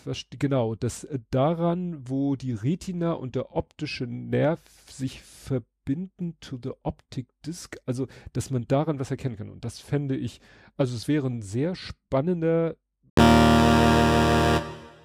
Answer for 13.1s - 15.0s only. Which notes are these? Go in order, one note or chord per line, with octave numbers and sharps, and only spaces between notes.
D#2 A#2 A#3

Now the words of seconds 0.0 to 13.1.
genau, dass äh, daran, wo die Retina und der optische Nerv sich verbinden to the optic disc, also dass man daran was erkennen kann. Und das fände ich, also es wäre ein sehr spannender